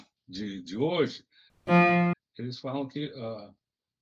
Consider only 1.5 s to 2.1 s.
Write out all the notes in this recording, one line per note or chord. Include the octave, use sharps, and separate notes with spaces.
F3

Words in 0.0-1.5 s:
de, de hoje,